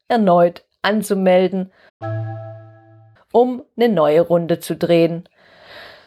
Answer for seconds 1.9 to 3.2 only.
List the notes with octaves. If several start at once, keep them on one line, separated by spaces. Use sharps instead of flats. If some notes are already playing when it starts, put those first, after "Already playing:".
A2 E4 E5 G5 E6 G#6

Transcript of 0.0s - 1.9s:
erneut anzumelden,